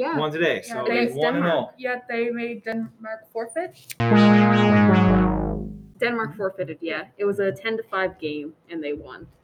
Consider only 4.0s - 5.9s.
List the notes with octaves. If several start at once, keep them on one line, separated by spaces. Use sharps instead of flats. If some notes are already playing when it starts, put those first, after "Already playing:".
Already playing: A#2
G#3
A#2
G#3
G#2
F#3
G#1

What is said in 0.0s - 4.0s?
yeah. won today, Yeah, so they- won one and Denmark. all. Yet they made Denmark forfeit.